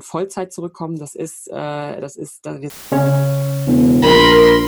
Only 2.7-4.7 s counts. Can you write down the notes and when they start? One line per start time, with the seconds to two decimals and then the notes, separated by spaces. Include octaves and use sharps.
2.92 C#3 C#4 C#5
3.67 E1
4.02 A#1 A#4 B5 C6